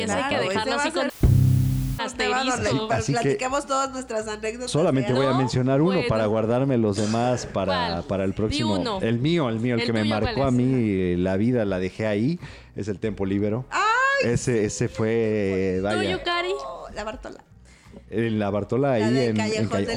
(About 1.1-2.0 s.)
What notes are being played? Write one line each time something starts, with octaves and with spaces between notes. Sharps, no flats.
G1 C3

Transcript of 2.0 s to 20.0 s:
asterisco. Así que- Platiquemos todas nuestras anécdotas. Solamente voy a mencionar uno bueno. para guardarme los demás para, para el próximo. uno. El mío, el mío, el, ¿El que me marcó a mí eh, la vida, la dejé ahí, es el Tempo Libero. Ese, ese fue, ¿Tú, vaya, Yukari? Oh, la Bartola. en la Bartola ahí La del en, en Callejón Calle- del